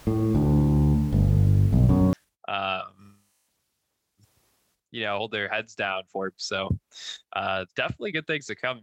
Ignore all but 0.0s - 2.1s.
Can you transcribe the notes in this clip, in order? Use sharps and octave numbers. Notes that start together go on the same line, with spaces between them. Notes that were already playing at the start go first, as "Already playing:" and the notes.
A2
D2
G1
B1
F#2